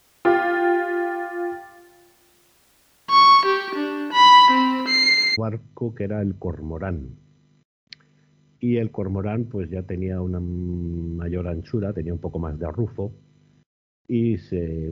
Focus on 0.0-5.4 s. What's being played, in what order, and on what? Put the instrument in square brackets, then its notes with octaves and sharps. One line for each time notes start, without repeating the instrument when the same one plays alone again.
[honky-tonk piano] F4 G4
[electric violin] C#6
G4
D4
B5
C4
C7